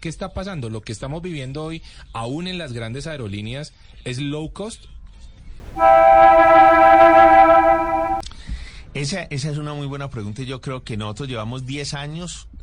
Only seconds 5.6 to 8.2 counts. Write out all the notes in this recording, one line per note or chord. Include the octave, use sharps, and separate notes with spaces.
E4 G5